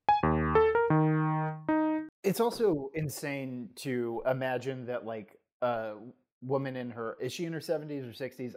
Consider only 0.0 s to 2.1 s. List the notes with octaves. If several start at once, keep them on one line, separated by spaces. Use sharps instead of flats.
G#5
D#2
A4
A#4
D#3
D#4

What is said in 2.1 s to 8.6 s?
It's also insane to imagine that like a woman in her is she in her 70s or 60s?